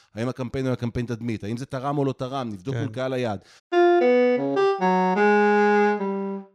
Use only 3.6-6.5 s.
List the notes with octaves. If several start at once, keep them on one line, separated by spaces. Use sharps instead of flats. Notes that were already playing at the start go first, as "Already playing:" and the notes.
F4
B3
C#3
G4
F#3
G#3
G3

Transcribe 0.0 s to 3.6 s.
האם הקמפיין היה קמפיין תדמית, האם זה תרם או לא תרם, נבדוק כן. מול קהל היעד.